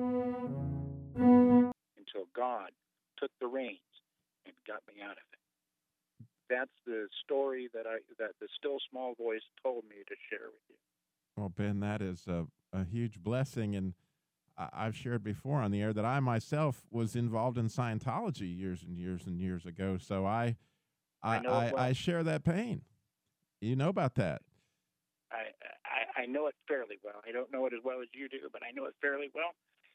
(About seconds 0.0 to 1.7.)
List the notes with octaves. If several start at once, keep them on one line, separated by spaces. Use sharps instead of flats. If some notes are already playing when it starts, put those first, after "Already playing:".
Already playing: B3
E2 C#3
G2 B3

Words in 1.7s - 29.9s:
until God took the reins and got me out of it that's the story that I that the still small voice told me to share with you. Well, Ben, that is a, a huge blessing, and I, have shared before on the air that I myself was involved in Scientology years and years and years ago. So I I I, I, well. I share that pain. You know about that. I, I I know it fairly well. I don't know it as well as you do, but I know it fairly well.